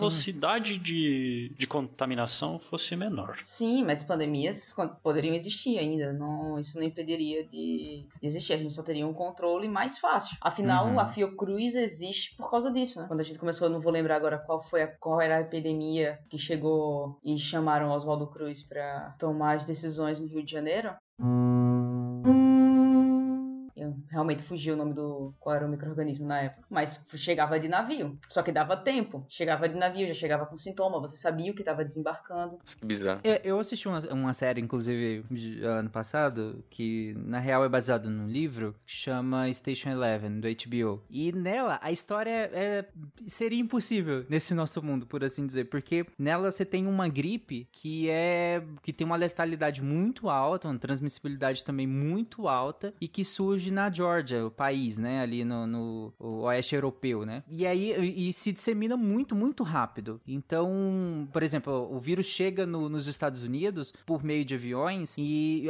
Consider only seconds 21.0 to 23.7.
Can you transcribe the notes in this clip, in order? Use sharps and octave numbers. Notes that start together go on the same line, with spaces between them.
B2
C4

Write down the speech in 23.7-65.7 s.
Eu realmente fugi o nome do qual era o microorganismo na época, mas chegava de navio. Só que dava tempo. Chegava de navio, já chegava com sintoma, você sabia o que estava desembarcando. Que bizarro. É, eu assisti uma, uma série, inclusive, de- ano passado, que na real é baseado num livro que chama Station Eleven, do HBO. E nela, a história é, seria impossível nesse nosso mundo. por assim dizer, porque nela você tem uma gripe que é que tem uma letalidade muito alta, uma transmissibilidade também muito alta e que surge na Georgia, o país, né, ali no, no oeste europeu, né? E aí e se dissemina muito, muito rápido. Então, por exemplo, o vírus chega no, nos Estados Unidos por meio de aviões e